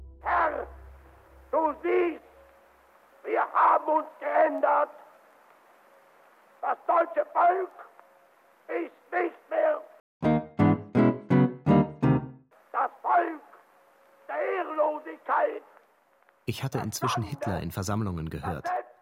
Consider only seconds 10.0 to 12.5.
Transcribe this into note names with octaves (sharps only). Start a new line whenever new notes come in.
D#2 D#3 G3 A#3 D#4
G#2 E3 G#3 B3 D4
B2 G#3 C#4 E4
C#3 F#3 B3
D#2 D3 G3 A#3 D#4
D2 C3 D#3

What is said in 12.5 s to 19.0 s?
das Volk der Ehrlosigkeit. Ich hatte inzwischen Hitler in Versammlungen gehört.